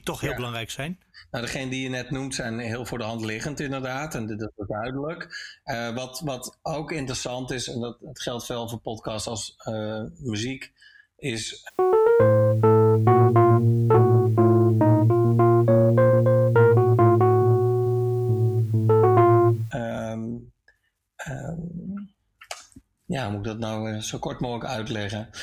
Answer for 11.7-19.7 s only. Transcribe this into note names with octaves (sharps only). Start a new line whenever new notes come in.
F#4
A4
A#4
A2 C5
A2 A4
A#2 F#4
F4
A#2
A4
A2 F#4
A2 F4
A#2 D#4
F4
A#2
F4
A#2 C#5
C5
A#2
C5
A2 A#4
F#4
A2 F4
F#4
A#2
A#2
A2
A2
A4
F#4
A#2 F4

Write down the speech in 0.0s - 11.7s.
toch heel belangrijk zijn. Nou, degene die je net noemt zijn heel voor de hand liggend inderdaad. En dat is duidelijk. Uh, wat, wat ook interessant is, en dat, dat geldt veel voor podcasts als uh, muziek, is...